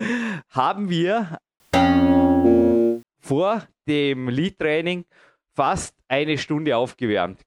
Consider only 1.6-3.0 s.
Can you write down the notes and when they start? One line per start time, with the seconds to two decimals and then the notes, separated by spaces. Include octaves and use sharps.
1.73 F2 C#4
2.44 A#2